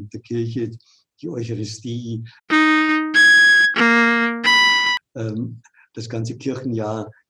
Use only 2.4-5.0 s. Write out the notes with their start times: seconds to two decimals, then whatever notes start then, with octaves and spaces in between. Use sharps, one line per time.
2.50 D#4
3.15 G#6
3.77 A#3
4.45 B5